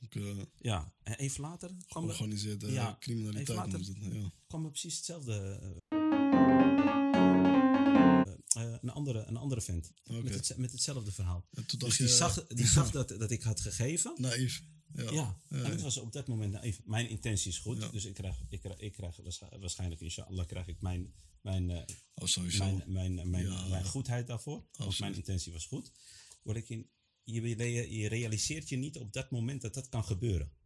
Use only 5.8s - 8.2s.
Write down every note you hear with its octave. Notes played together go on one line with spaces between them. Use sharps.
D#4
C#4
F#2 C#3 E3 G3 C4
C4
C#4
D4
C#4
F#2 D3 F#3 C#4
C#4
C#4
C4
C#4
C#4
F#2 D3 F#3 C4